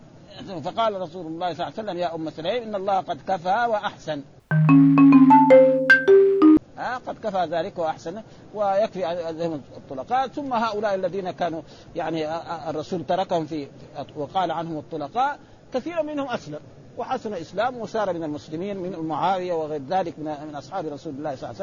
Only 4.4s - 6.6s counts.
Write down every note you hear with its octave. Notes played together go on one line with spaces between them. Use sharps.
D#3
C#4
C#4
C4
A5
C5
G6
G4
D#4